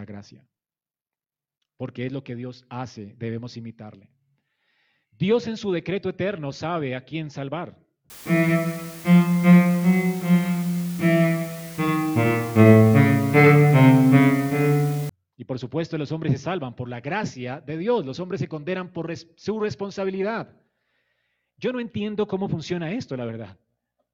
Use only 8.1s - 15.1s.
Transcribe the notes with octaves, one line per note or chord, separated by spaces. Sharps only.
E3
F3
F3
F#3
F3
E3
D#3
A#2
A2
C#3
D3
C3
C#3
D3